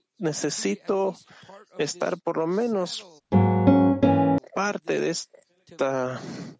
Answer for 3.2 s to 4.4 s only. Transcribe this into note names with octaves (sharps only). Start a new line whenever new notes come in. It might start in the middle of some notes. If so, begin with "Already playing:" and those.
G#2 F#3 A#3
C#4
G#2 E3 A#3 C#4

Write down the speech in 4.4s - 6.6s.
parte de esta,